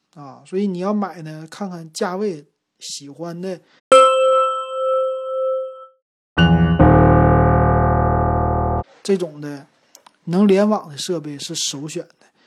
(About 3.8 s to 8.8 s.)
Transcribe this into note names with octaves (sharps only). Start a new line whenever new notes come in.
C5 E6
A#1 E2 F#6 F7
D#1 D#3 C4